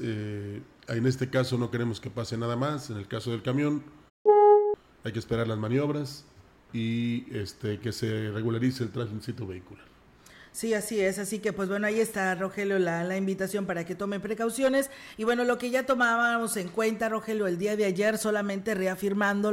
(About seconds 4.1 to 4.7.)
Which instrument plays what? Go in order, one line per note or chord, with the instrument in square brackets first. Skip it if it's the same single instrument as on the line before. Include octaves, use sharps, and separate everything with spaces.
[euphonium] G#4